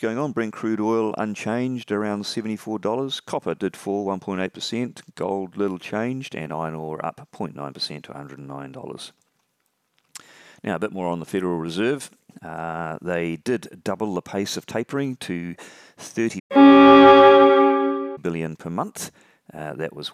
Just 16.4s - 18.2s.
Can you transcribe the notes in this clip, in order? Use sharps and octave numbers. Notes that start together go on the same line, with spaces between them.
C#4 G4